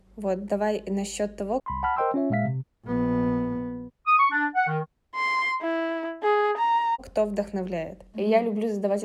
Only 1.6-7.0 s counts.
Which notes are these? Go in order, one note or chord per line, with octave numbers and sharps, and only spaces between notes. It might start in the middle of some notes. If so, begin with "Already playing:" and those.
C2 B5 C6
F#5 A5 B5 F6
A#4 C5 D#5 G5 C6 E6
C#4 F4 C#5 E5
A#2 G#3 E5 F5 B6
C3
A#1 B3
D#6
C#6
D4
F#5
D#3
C6
E4
G#4
A#5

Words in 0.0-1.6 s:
вот, давай насчет того,